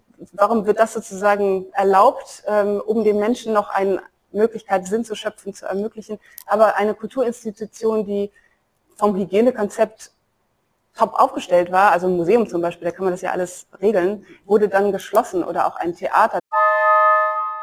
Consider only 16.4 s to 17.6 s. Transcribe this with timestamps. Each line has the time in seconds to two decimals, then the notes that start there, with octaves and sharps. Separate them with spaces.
16.53 D#5 A5 C6 D#6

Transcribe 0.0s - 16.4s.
warum wird das sozusagen erlaubt, ähm, um den Menschen noch eine Möglichkeit, Sinn zu schöpfen, zu ermöglichen. Aber eine Kulturinstitution, die vom Hygienekonzept top aufgestellt war, also ein Museum zum Beispiel, da kann man das ja alles regeln, wurde dann geschlossen oder auch ein Theater.